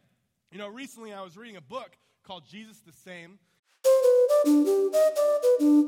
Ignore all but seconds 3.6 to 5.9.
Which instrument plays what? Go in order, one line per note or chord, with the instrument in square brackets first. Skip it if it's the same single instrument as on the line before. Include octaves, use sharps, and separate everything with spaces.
[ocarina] C5
B4
D5
D4
G4
D#5
D5
B4
D4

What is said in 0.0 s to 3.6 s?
you know, recently I was reading a book called Jesus the Same,